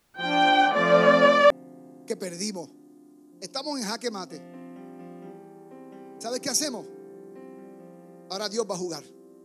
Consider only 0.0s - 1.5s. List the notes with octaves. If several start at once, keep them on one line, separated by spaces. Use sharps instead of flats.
F3 D4 G5
F3 A3 C4 D5